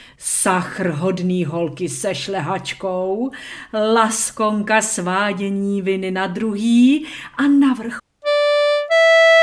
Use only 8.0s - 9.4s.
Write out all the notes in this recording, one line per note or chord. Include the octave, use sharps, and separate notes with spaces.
D5
E5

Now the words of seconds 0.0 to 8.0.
sachr hodný holky se šlehačkou, laskonka svádění viny na druhý a navrch